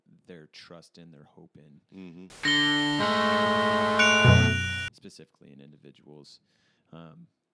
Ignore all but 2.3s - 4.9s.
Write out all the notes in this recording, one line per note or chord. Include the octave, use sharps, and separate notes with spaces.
D3 A#6 G7
G#2 G#3 A3
F#6 C#7 D7 F7
F#2 B2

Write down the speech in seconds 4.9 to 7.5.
specifically in individuals. Um,